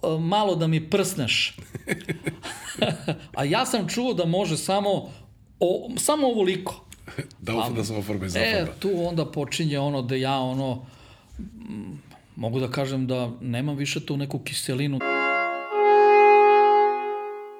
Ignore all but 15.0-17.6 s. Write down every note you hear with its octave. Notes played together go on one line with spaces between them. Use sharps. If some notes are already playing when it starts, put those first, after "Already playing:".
Already playing: G#3 C#4 F4 C#5 F5
C4 F#4 G#4